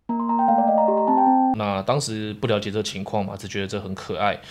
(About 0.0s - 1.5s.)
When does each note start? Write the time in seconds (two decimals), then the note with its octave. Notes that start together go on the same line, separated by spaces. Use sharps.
0.09 A#3 A#5
0.20 C6
0.29 A#3 A#5
0.39 G5
0.48 A3 F5
0.58 D5
0.68 A3 D#5
0.78 A#5
0.88 G4 C6
0.97 A#5
1.08 C4 A5
1.17 G5
1.27 C4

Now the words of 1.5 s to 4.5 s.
那当时不了解这情况嘛，只觉得这很可爱。